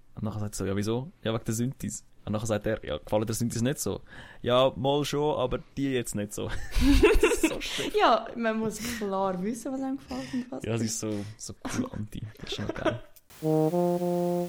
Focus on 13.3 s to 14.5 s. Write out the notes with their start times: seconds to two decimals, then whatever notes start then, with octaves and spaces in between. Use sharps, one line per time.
13.43 D#3
13.71 F3
13.99 F3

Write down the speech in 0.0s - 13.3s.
Und nachher sagt sie so, ja, wieso? Ja, wegen der Synthes. Und nachher sagt er, ja, gefallen der Synthes nicht so? Ja, mal schon, aber die jetzt nicht so. das so. Ja, man muss klar wissen, was einem gefällt und was Ja, das ist so, so cool anti. Das ist schon noch geil.